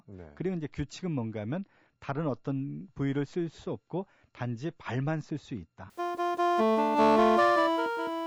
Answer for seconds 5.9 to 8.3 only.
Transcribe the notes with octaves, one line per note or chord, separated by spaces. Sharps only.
F4
F4
F4
A3
D4
A3
F4
D5
E4
A#4
E4